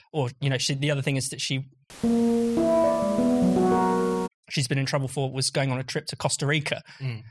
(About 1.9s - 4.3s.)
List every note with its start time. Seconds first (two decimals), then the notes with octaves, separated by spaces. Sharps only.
2.04 A#3
2.57 E4
2.84 D5
3.02 G#3
3.18 B3
3.42 F#3
3.56 F#4
3.71 A#4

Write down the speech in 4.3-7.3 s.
she's been in trouble for was going on a trip to Costa Rica, mm.